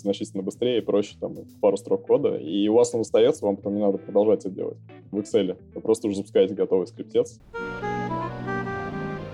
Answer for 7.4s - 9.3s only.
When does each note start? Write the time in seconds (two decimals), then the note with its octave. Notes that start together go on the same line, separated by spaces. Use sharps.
7.54 B2 F#3 A#3 D4 A#4
7.82 G#4
8.10 E4
8.21 F4
8.29 F#4
8.46 G4
8.65 G2 D#3 G#3 C4 F4 G4
8.92 G4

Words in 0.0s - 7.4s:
значительно быстрее и проще, там, пару строк кода, и у вас он остается, вам потом не надо продолжать это делать в Excel. Вы просто уже запускаете готовый скриптец,